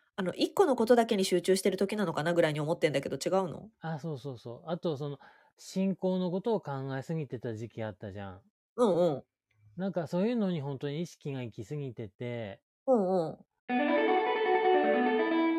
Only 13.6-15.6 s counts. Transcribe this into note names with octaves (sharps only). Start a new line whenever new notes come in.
B3
D4
E4
A4
F#4
A4
B4
A4
F#4
A4
F#4
D4
A3
B3
A4
E4
E4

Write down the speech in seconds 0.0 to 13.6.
あの、一個のことだけに集中してる時なのかなぐらいに思ってんだけど違うの？あ、そうそうそう。あと、その、進行のことを考えすぎてた時期あったじゃん。うんうん。なんかそういうのに本当に意識が行き過ぎてて、うんうん。